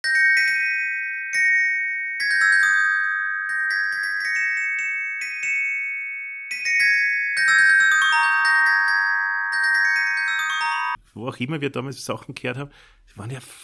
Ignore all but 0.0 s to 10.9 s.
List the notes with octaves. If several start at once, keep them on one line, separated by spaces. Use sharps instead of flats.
G6 A#6
A#6 C#7
B6 D#7
B6 D#7
A#6 C#7
G#6 B6
G6 A#6
E6 G#6
G6
D#6
G6 A#6
G#6 B6
G#6 B6
G#6 B6
B6
A#6 C#7
C#7 E7
C#7 E7
C#7 E7
B6 D#7
C#7 E7
B6 D#7
A#6 C#7
G#6 B6
G6 A#6
E6 G#6
G6
G6
E6
D#6
C#6
A#5
G6
G6 A#6
G#6 B6
G#6 B6
G6 A#6
G6 A#6
G#6 B6
A#6 C#7
B6 D#7
A#6 C#7
G6
E6
D#6
C#6
A#5
B5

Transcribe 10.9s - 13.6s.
wo auch immer wir damals Sachen gehört haben, die waren ja